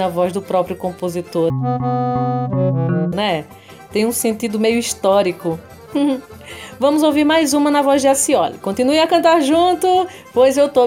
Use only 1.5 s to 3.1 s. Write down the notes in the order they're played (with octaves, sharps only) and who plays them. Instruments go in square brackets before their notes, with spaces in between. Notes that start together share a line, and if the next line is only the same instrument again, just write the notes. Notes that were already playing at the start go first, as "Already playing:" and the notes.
Already playing: [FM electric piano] C3
[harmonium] B3
[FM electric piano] C3 [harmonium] B3
[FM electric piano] C3
[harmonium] G3
[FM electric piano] C3 [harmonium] F#3
[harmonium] E3
[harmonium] D#3 [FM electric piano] F3